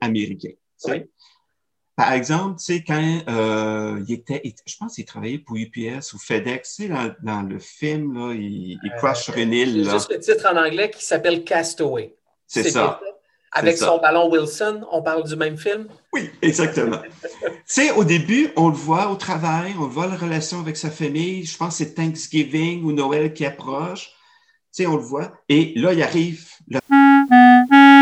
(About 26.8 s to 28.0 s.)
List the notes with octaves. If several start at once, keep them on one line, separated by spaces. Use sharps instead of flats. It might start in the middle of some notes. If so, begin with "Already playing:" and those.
C#4
B3
C#4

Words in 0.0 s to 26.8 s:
américain. tu sais. Oui. Par exemple, tu sais, quand euh, il était, il- je pense qu'il travaillait pour UPS ou FedEx, tu sais, dans, dans le film, là, il, il Euh, crash sur une île, là. juste le titre en anglais qui s'appelle Castaway. C'est ça. Avec ça. son ballon Wilson, on parle du même film? Oui, exactement. tu sais, au début, on le voit au travail, on le voit la relation avec sa famille. Je pense que c'est Thanksgiving ou Noël qui approche. Tu sais, on le voit. Et là, il arrive le